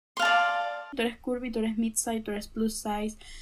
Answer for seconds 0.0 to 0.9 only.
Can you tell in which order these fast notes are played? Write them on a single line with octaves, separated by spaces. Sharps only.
C6 F5 A5 D5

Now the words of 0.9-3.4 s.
tú eres curvy, tú eres mid size, tú eres plus size,